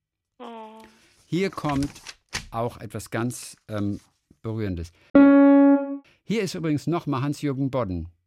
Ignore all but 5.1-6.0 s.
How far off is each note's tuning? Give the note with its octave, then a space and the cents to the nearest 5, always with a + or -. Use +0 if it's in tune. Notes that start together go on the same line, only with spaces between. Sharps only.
C#4 +15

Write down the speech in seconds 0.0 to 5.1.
Oh. Hier kommt auch etwas ganz ähm, Berührendes.